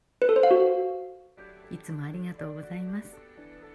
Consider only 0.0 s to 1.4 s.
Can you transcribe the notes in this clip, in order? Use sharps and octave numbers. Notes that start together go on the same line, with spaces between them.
B4
A4
C5
F5
F#4